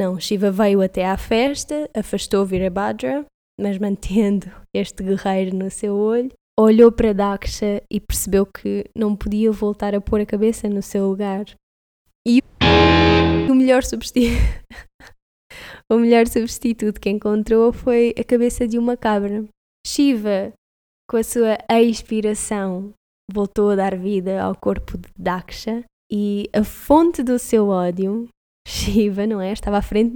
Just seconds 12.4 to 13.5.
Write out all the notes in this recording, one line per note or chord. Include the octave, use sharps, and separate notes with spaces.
E1 E2 C5 G#5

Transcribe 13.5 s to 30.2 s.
o melhor substituto, o melhor substituto que encontrou foi a cabeça de uma cabra. Shiva com a sua expiração, voltou a dar vida ao corpo de Daksha e a fonte do seu ódio, Shiva, não é? Estava à frente